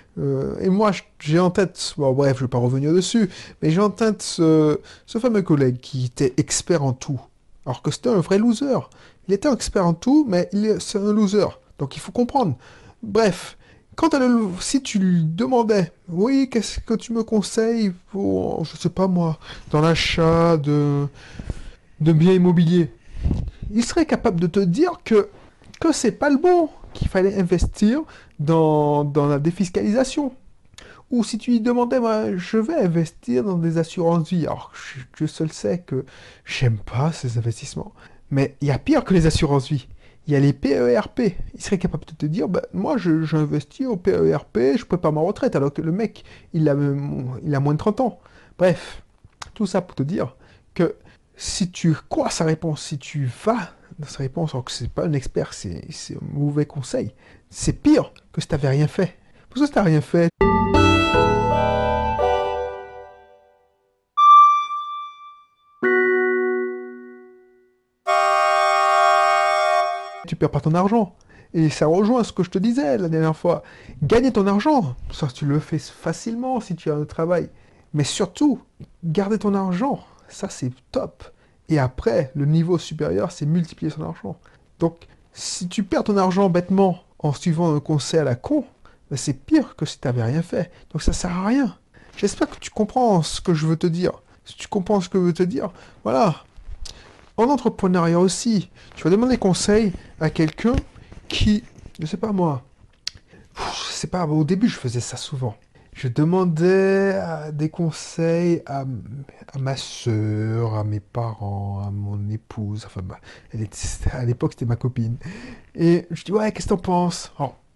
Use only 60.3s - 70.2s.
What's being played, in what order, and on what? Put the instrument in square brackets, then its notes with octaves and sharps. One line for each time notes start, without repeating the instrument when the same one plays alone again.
[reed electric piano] G2 A3 A5 [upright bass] F#3 A#3 [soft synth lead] G4
[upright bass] F#2 [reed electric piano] D4 E4 F#6 [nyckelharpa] E5 [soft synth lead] A5
[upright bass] D1 F#2 [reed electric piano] G#4 B4 F#6
[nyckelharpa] B4 G5 [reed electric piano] D5 D#5
[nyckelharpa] G4 B4 [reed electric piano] D5 F#5
[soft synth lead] D6
[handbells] B3 F#4 F#6 A#6 B6
[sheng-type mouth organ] G4 D#5 F5 C#6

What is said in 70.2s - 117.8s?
tu perds pas ton argent. Et ça rejoint ce que je te disais la dernière fois. Gagner ton argent, ça tu le fais facilement si tu as un travail. Mais surtout, garder ton argent, ça c'est top. Et après, le niveau supérieur, c'est multiplier son argent. Donc, si tu perds ton argent bêtement en suivant un conseil à la con, ben, c'est pire que si tu n'avais rien fait. Donc ça sert à rien. J'espère que tu comprends ce que je veux te dire. Si tu comprends ce que je veux te dire, voilà. En entrepreneuriat aussi, tu vas demander conseil à quelqu'un qui, je sais pas moi, sais pas, au début je faisais ça souvent je demandais euh, des conseils à, ma soeur, à mes parents, à mon épouse. Enfin, bah, elle était, à l'époque, c'était ma copine. Et je dis, ouais, qu'est-ce que t'en penses? Alors,